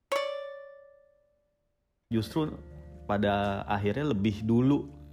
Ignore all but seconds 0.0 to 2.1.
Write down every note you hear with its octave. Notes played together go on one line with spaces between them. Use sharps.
C#5 D5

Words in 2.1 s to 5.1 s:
justru pada akhirnya lebih dulu